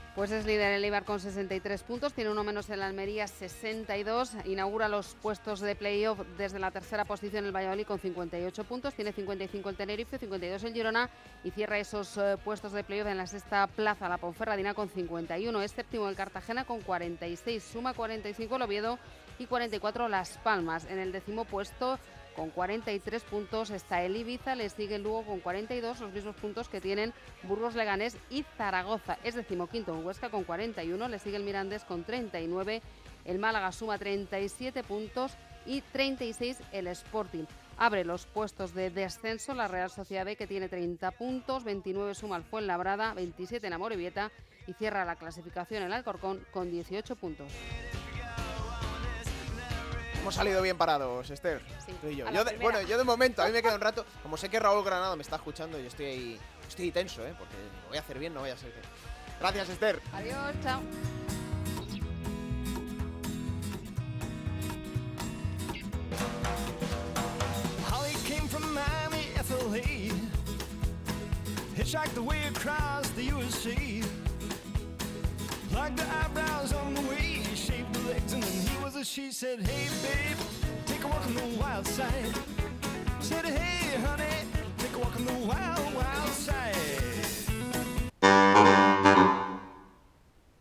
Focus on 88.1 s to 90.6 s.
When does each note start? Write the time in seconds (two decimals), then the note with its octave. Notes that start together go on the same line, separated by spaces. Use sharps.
88.23 G2
88.55 G#2
88.64 G2
89.05 G2
89.15 F#2